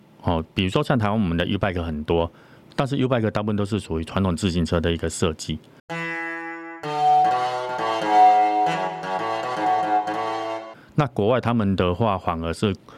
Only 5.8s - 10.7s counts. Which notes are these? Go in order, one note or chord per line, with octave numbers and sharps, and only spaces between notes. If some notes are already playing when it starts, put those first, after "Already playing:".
E3
D3
A2
B2
B2
A2
G#2
E3
F#2
F#2
A2
B2
G#2
A2
G#2
G#2
A2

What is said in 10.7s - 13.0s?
那国外他们的话，反而是